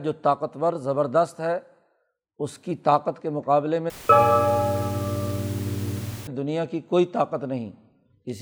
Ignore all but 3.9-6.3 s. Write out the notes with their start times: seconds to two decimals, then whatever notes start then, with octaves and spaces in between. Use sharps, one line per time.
4.09 G2 A#2 A#4 D5 G#5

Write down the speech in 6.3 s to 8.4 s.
دنیا کی کوئی طاقت نہیں۔ اس